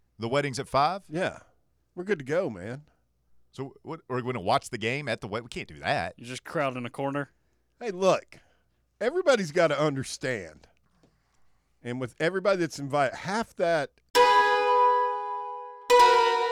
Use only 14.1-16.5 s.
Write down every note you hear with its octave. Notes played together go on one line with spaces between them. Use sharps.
G#4 B4
B4
F#4 A#4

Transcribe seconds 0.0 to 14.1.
The wedding's at five. yeah, we're good to go, man. So, what? Are we going to watch the game at the wedding? We can't do that. You're just crowd in a corner. Hey, look, everybody's got to understand, and with everybody that's invited, half that.